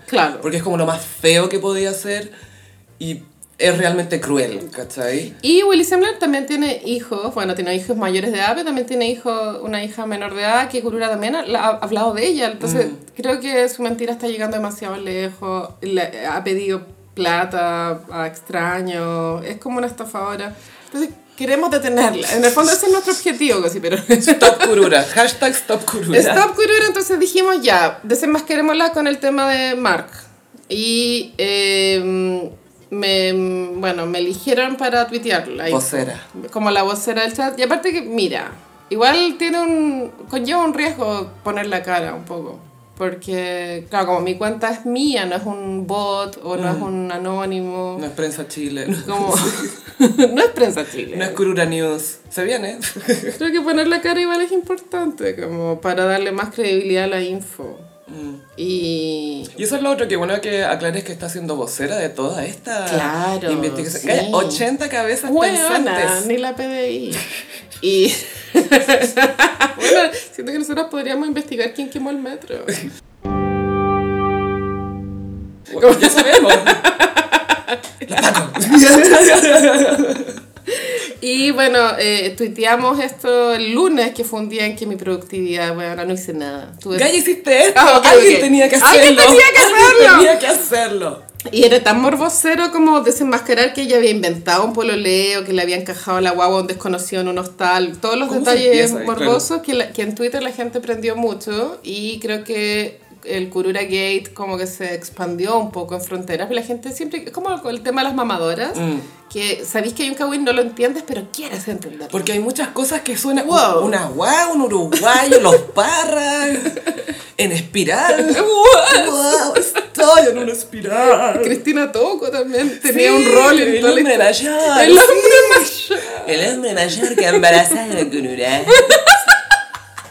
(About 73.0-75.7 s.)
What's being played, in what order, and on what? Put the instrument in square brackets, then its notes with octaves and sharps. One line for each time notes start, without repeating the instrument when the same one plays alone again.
[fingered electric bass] D2 G2 [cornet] G4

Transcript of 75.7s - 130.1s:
Ya sabemos. Y bueno, eh, tuiteamos esto el lunes, que fue un día en que mi productividad, bueno, no hice nada. Tuve- Gaya, hiciste esto. Ah, Alguien tenía que hacerlo. Alguien tenía que Alguien hacerlo. tenía que hacerlo. Y era tan morbosero como desenmascarar que ella había inventado un pololeo, que le había encajado la guagua a un desconocido en un hostal. Todos los ¿Cómo se detalles empieza morbosos que, la- que en Twitter la gente prendió mucho. Y creo que el Kurura Gate como que se expandió un poco en fronteras. Pero la gente siempre, como el tema de las mamadoras, Mm. que sabéis que hay un cagüín, no lo entiendes, pero quieres entenderlo. Porque hay muchas cosas que suenan. Wow. Una guau, un uruguayo, los parras. En espiral. wow, estoy en una espiral. Cristina Toco también tenía Sí, un rol en el hombre mayor, El hombre mayor. El hombre mayor que embaraza a la Kurura.